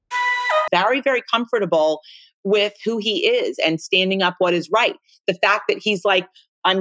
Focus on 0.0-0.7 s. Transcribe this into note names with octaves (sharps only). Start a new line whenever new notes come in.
B5
D#5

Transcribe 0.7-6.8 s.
very, very comfortable with who he is and standing up what is right. The fact that he's like, I'm